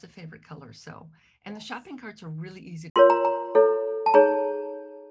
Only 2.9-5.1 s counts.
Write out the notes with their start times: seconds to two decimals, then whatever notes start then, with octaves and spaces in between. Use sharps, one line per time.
2.96 F4 A#4 C#5 C6
3.10 A#5
3.25 A#5
3.55 E4 A4 C#5
4.06 A5
4.14 D#4 G#4 C#5 A#5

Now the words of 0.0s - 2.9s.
a favorite color. So, and yes. the shopping carts are really easy